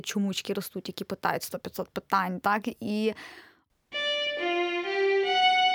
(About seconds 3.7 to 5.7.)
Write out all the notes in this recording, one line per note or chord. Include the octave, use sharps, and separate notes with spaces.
D5
F4
G4
F#5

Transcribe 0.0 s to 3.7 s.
чомучки ростуть, які питають 100-500 питань, так? І